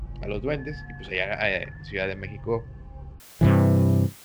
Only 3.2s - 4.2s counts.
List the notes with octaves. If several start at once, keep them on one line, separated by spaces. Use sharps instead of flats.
G2 C3 E3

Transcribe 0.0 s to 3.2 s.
a los duendes, y pues allá en eh, Ciudad de México,